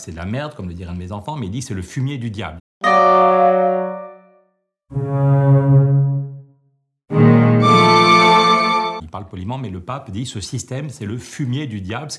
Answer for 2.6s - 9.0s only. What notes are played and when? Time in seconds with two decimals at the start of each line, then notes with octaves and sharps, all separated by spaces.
2.84 F#3 D5 D#5 F5
4.94 C#3
7.12 A#2 D#3 F#3 G#3
7.64 F3 A3 A4 D6 C#7